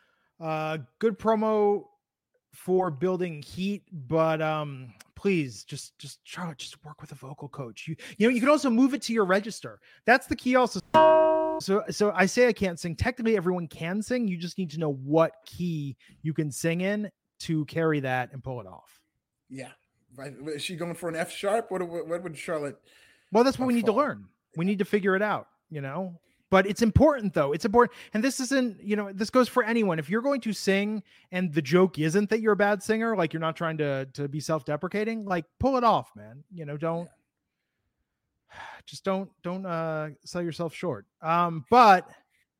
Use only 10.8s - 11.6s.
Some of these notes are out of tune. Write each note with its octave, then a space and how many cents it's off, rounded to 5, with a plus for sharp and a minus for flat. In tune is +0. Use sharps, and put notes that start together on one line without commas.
D#4 +30 F#4 +0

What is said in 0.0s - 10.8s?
uh, good promo for building heat, but um, please just just try just work with a vocal coach. You you know you can also move it to your register. That's the key also.